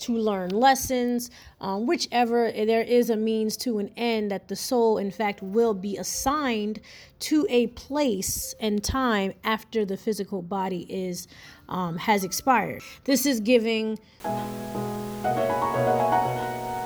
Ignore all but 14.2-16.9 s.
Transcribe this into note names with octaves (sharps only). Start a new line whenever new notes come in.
B2 G#3 B3 E5 G#5
B2 G#3 B3
B2 A#3 D#5 F#5
C#5 E5
G#5 B5
A#5 C#6
B2 A#3 C#5 E5
D#5 F#5
E5 G#5
F#5 A#5
B2 A#3